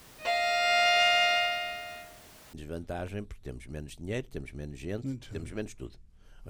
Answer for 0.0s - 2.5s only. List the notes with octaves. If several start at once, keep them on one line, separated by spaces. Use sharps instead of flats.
D#5 F5